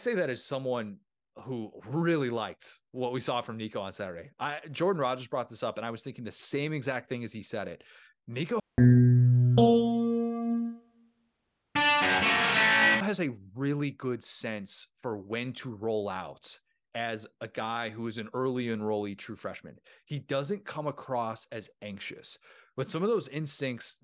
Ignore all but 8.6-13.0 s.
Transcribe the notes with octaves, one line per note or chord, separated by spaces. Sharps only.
B2
A#3
D4
F#2
A3 A#3
A3 C#4